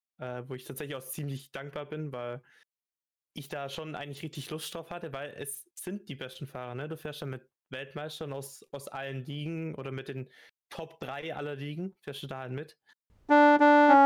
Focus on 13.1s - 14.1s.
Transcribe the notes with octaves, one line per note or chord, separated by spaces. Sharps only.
D4
D4
C#4